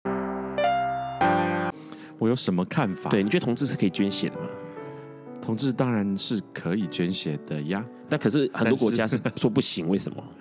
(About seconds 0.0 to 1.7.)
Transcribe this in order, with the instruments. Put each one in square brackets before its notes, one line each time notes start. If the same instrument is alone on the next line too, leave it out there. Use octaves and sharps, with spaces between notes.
[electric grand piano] C2 C3 G3
D5
F5
G2 F3 D4 G5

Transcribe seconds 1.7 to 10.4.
我有什么看法？对，你觉得同志是可以捐血的吗？同志当然是可以捐血的呀，但可是很多国家是说不行，为什么？